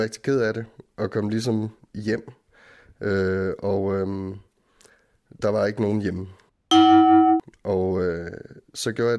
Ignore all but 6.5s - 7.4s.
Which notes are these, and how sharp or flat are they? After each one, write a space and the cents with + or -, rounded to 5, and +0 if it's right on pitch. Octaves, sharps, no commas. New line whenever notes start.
E4 -35 F#5 +15